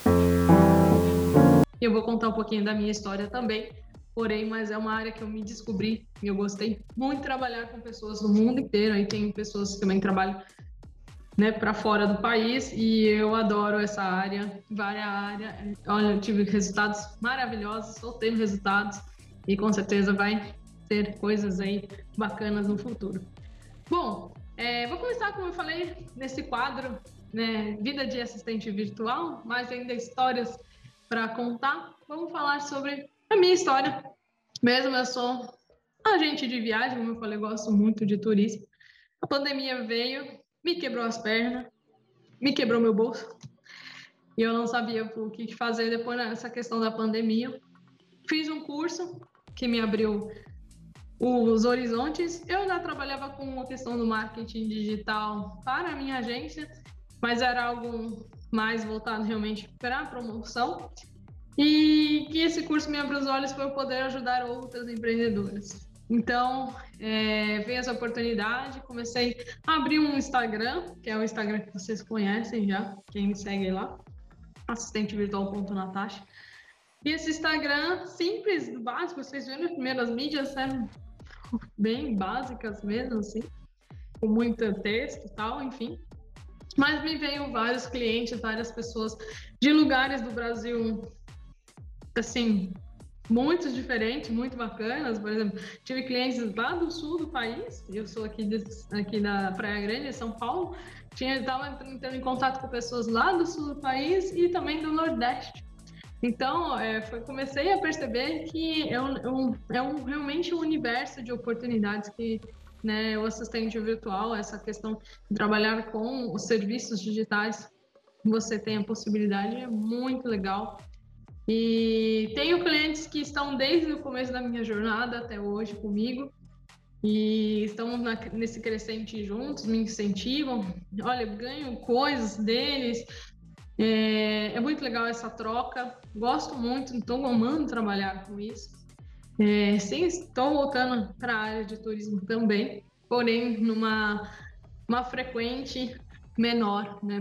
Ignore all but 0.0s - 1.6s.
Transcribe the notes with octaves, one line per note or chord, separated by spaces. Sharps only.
F2
E3 G3
F2
D3 F3 A#3 C#4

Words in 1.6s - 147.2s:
eu vou contar um pouquinho da minha história também, porém, mas é uma área que eu me descobri e eu gostei muito de trabalhar com pessoas do mundo inteiro. Aí tem pessoas que também trabalham né, para fora do país e eu adoro essa área, várias áreas. Olha, eu tive resultados maravilhosos, tendo resultados e com certeza vai ter coisas aí bacanas no futuro. Bom, é, vou começar, como eu falei, nesse quadro, né, Vida de Assistente Virtual, mas ainda histórias para contar. Vamos falar sobre a minha história. Mesmo eu sou agente de viagem, como eu falei, gosto muito de turismo. A pandemia veio, me quebrou as pernas, me quebrou meu bolso. E eu não sabia o que fazer depois dessa questão da pandemia. Fiz um curso que me abriu os horizontes. Eu já trabalhava com a questão do marketing digital para a minha agência, mas era algo mais voltado realmente para a promoção. E que esse curso me abriu os olhos para eu poder ajudar outras empreendedoras. Então, é, veio essa oportunidade, comecei a abrir um Instagram, que é o Instagram que vocês conhecem já, quem me segue lá, assistentevirtual.natasha. E esse Instagram simples, básico, vocês viram as primeiras mídias eram bem básicas mesmo, assim, com muito texto e tal, enfim. Mas me veio vários clientes, várias pessoas de lugares do Brasil, assim, muito diferentes, muito bacanas. Por exemplo, tive clientes lá do sul do país, eu sou aqui, de, aqui da Praia Grande, São Paulo, tinha estava entrando em contato com pessoas lá do sul do país e também do Nordeste. Então, é, foi, comecei a perceber que é, um, é, um, é um, realmente um universo de oportunidades que né, o assistente virtual, essa questão de trabalhar com os serviços digitais, você tem a possibilidade, é muito legal. E tenho clientes que estão desde o começo da minha jornada até hoje comigo e estão na, nesse crescente juntos, me incentivam. Olha, ganho coisas deles, é, é, muito legal essa troca, gosto muito, estou amando trabalhar com isso. É, sim, estou voltando para a área de turismo também, porém numa uma frequente menor, né?